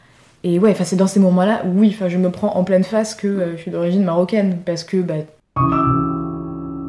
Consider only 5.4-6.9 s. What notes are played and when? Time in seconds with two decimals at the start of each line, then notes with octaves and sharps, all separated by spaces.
5.56 C#2 C#3 E3 C#6 D#6
5.72 D6 E6
5.86 C#2 C#3 E3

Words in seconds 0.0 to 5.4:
et ouais, c'est dans ces moments-là, où, oui, je me prends en pleine face que je suis d'origine marocaine parce que bah,